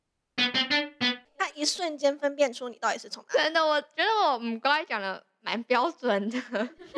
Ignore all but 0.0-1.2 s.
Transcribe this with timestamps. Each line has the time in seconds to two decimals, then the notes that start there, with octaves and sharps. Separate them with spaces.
0.38 B3
0.55 C4
0.71 D4
1.02 B3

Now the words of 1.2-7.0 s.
他一瞬间分辨出你到底是从哪里。真的，我觉得我们刚才讲的蛮标准的。